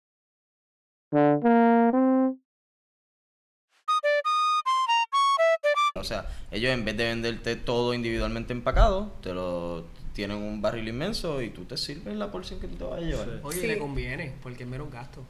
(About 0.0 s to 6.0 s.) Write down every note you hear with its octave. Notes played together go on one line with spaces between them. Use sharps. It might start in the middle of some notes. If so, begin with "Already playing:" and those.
D3
A#3
C4
D#6
D5
D#6
C6
A#5
C#6
E5
D5
D6